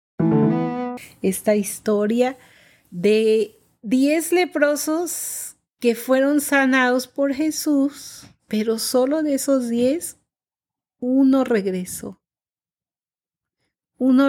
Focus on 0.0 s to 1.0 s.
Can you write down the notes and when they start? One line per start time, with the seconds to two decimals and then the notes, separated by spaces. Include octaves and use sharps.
0.19 E3 A3
0.31 D3
0.42 E3
0.50 B3